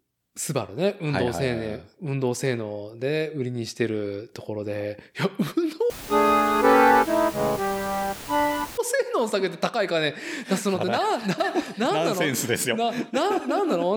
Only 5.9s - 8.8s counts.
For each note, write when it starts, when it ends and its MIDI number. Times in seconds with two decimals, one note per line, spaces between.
6.11 6.61 57
6.11 6.61 62
6.11 6.61 68
6.11 6.61 87
6.62 7.02 58
6.62 7.02 61
6.62 7.02 67
6.62 7.02 69
6.62 7.02 71
7.07 7.28 57
7.07 7.28 63
7.07 7.28 64
7.33 7.55 45
7.33 7.55 49
7.33 7.55 52
7.33 7.55 56
7.58 8.12 55
7.58 8.12 67
8.29 8.64 62
8.29 8.64 83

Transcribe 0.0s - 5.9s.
スバルね、運動性能、運動性能で売りにしてるところで、いや、運動性